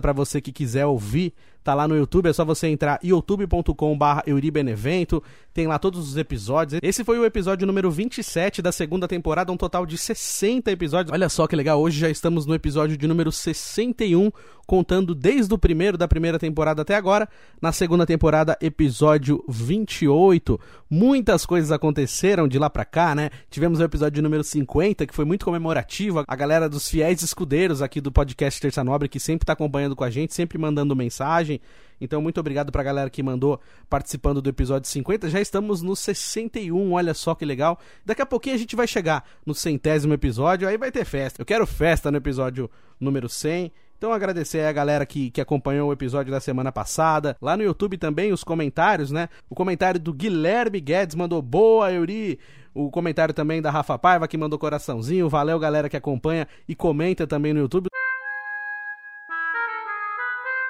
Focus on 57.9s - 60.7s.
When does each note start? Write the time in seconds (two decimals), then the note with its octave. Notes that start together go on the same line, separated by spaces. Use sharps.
57.94 C5
58.23 G#5
59.30 E4
59.54 A#4
59.68 A4
59.87 G#4
60.18 B4
60.45 C5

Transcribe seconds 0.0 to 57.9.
Para você que quiser ouvir, tá lá no YouTube. É só você entrar youtube.com/barra Euribenevento. Tem lá todos os episódios. Esse foi o episódio número 27 da segunda temporada, um total de 60 episódios. Olha só que legal. Hoje já estamos no episódio de número 61, contando desde o primeiro da primeira temporada até agora. Na segunda temporada, episódio 28. Muitas coisas aconteceram de lá pra cá, né? Tivemos o episódio número 50, que foi muito comemorativo. A galera dos fiéis escudeiros aqui do podcast Terça Nobre, que sempre está acompanhando com a gente, sempre mandando mensagem. Então, muito obrigado para a galera que mandou participando do episódio 50. Já estamos no 61, olha só que legal. Daqui a pouquinho a gente vai chegar no centésimo episódio, aí vai ter festa. Eu quero festa no episódio número 100. Então agradecer a galera que, que acompanhou o episódio da semana passada. Lá no YouTube também os comentários, né? O comentário do Guilherme Guedes mandou boa, Euri. O comentário também da Rafa Paiva que mandou coraçãozinho. Valeu, galera que acompanha e comenta também no YouTube.